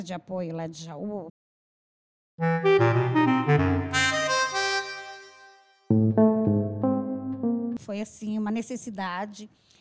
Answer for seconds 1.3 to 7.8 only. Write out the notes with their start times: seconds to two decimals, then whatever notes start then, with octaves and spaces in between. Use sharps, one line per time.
2.40 E3
2.64 G4
2.79 A#2
2.94 B2
3.14 D#4
3.26 C4
3.46 D3
3.58 F#2
3.93 C4
4.12 D#5
4.28 C5
4.54 G4
5.90 A2
6.18 A3
6.47 G#2
6.83 C4
7.43 A#3